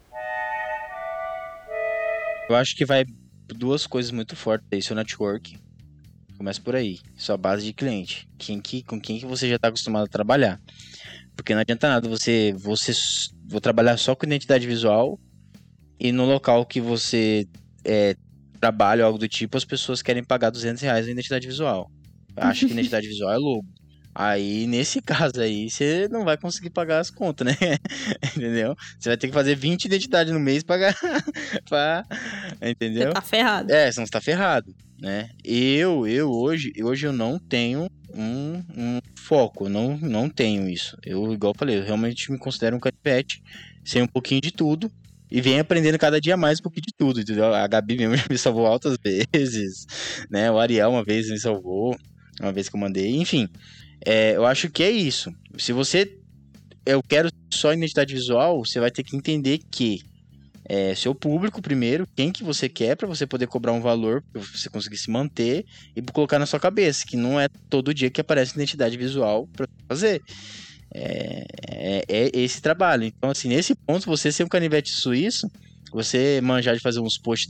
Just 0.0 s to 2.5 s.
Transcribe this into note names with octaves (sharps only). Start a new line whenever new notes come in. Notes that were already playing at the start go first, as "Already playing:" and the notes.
D#5 F#5 A5
E5 F#5 D6
A4 D#5 E5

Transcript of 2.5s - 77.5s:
eu acho que vai duas coisas muito fortes aí, seu network. Começa por aí, sua base de cliente. Quem que, com quem que você já está acostumado a trabalhar. Porque não adianta nada você, você vou trabalhar só com identidade visual e no local que você é, trabalha ou algo do tipo, as pessoas querem pagar 200 reais na identidade visual. Acho que identidade visual é lobo. Aí, nesse caso aí, você não vai conseguir pagar as contas, né? entendeu? Você vai ter que fazer 20 identidades no mês pagar. pra... Entendeu? Você tá ferrado. É, senão você tá ferrado, né? Eu, eu hoje, hoje eu não tenho um, um foco, não, não tenho isso. Eu, igual falei, eu realmente me considero um canivete, sei um pouquinho de tudo, e vem aprendendo cada dia mais um pouquinho de tudo, entendeu? A Gabi mesmo me salvou altas vezes, né? O Ariel uma vez me salvou, uma vez que eu mandei, enfim. É, eu acho que é isso. Se você. Eu quero só identidade visual, você vai ter que entender que é, seu público primeiro, quem que você quer para você poder cobrar um valor para você conseguir se manter e colocar na sua cabeça que não é todo dia que aparece identidade visual para fazer. É, é, é, esse trabalho. Então, assim, nesse ponto, você ser um canivete suíço, você manjar de fazer uns posts